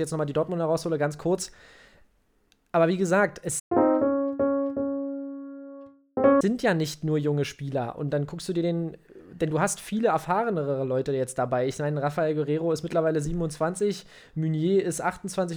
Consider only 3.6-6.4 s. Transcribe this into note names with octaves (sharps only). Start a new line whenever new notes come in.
F4
C4 D#4
C#4
C#4
C#4
C4
C#4